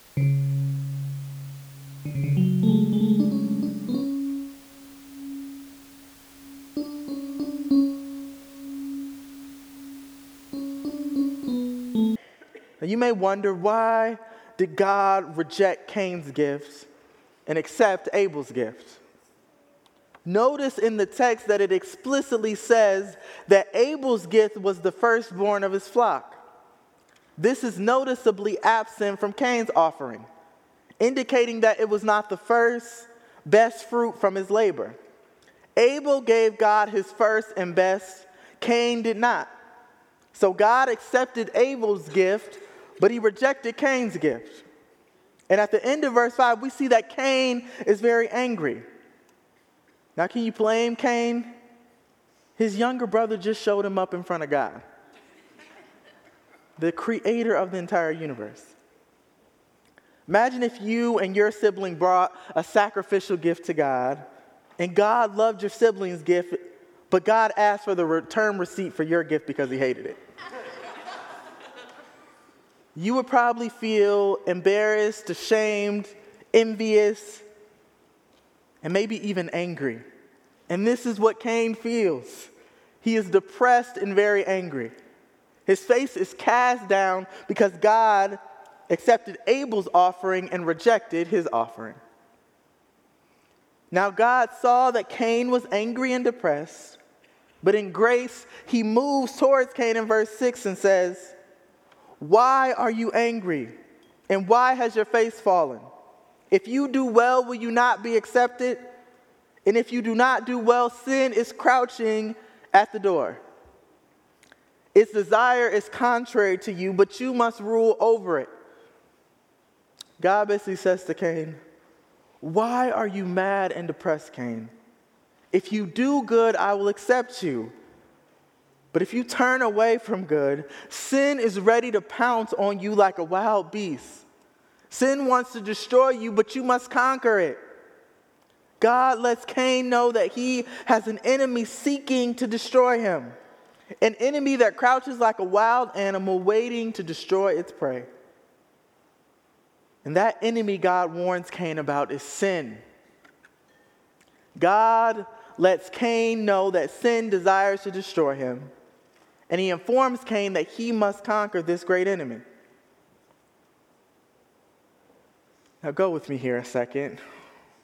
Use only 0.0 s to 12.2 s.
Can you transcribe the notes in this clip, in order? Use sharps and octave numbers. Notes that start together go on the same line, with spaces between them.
C#3
D3
C#3
D3
F#3
A3
G#3
G#3
A3
D4
C#4
D4
B3
C#4
D4
C#4
D4
C#4
C#4
D4
C#4
C#4
B3
A3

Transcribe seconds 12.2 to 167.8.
Now you may wonder why did God reject Cain's gift and accept Abel's gift? Notice in the text that it explicitly says that Abel's gift was the firstborn of his flock. This is noticeably absent from Cain's offering, indicating that it was not the first best fruit from his labor. Abel gave God his first and best, Cain did not. So God accepted Abel's gift, but he rejected Cain's gift. And at the end of verse 5, we see that Cain is very angry. Now, can you blame Cain? His younger brother just showed him up in front of God, the creator of the entire universe. Imagine if you and your sibling brought a sacrificial gift to God and God loved your sibling's gift, but God asked for the return receipt for your gift because he hated it. you would probably feel embarrassed, ashamed, envious, and maybe even angry. And this is what Cain feels. He is depressed and very angry. His face is cast down because God accepted Abel's offering and rejected his offering. Now God saw that Cain was angry and depressed, but in grace, he moves towards Cain in verse 6 and says, Why are you angry? And why has your face fallen? If you do well, will you not be accepted? And if you do not do well, sin is crouching at the door. Its desire is contrary to you, but you must rule over it. God basically says to Cain, why are you mad and depressed, Cain? If you do good, I will accept you. But if you turn away from good, sin is ready to pounce on you like a wild beast. Sin wants to destroy you, but you must conquer it. God lets Cain know that he has an enemy seeking to destroy him, an enemy that crouches like a wild animal waiting to destroy its prey. And that enemy God warns Cain about is sin. God lets Cain know that sin desires to destroy him, and he informs Cain that he must conquer this great enemy. Now, go with me here a second.